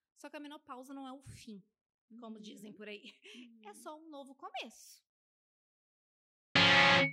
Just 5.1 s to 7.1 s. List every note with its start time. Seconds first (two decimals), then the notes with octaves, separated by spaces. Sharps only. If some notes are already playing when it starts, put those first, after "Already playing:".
6.56 F3 C#4